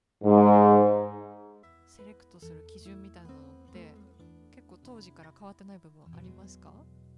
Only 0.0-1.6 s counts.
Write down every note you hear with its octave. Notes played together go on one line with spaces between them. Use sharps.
G#2